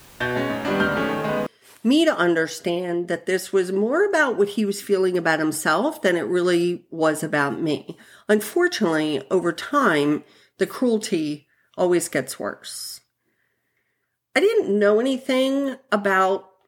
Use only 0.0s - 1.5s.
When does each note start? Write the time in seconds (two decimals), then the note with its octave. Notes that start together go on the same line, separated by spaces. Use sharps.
0.20 B2 G6 A6
0.36 G#3 C#4
0.50 G#2
0.65 D#3 G3 B3 D4
0.80 G#2 F6 G6
0.95 F3 A3 C#4
1.09 D#3
1.24 G#3 B3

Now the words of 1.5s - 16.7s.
me to understand that this was more about what he was feeling about himself than it really was about me. Unfortunately, over time, the cruelty always gets worse. I didn't know anything about